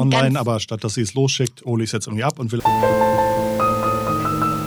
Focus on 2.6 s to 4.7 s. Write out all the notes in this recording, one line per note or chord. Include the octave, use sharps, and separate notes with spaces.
A2 A5
C5
A2
A5
A2
A5
A2
A2 D#6
A2 D#6
D#3 D#6
E6
D#3
E6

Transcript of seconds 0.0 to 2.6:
online, aber statt dass sie es losschickt, hole ich es jetzt irgendwie ab und will